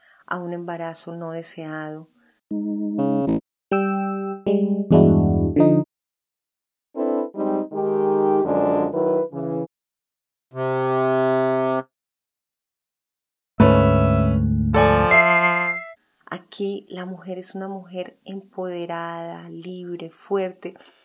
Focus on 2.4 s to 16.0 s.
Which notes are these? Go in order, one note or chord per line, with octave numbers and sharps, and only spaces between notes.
G#3 D#4
C#3
A1
G3 G5 E6
G3 G#3
E2 G2 G#3 D4 E4 F#4
D3 F3 D#4
C4 D4 E4 A4 B4
G3 G#3 C4 D#4
D#3 G#3 D#4 G4
F#2 D3 F3 G#3 D4
D#3 F#3 E4 B4
C#3 E3
C3
D2 G#2 A3 C#4 B4 E5
F3 A4 D5 G#5
E5 C7